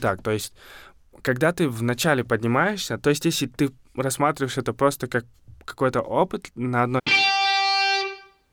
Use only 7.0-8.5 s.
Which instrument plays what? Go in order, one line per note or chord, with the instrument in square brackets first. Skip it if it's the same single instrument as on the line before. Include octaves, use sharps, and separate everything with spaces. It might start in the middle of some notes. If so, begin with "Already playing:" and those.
[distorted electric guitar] G4 G5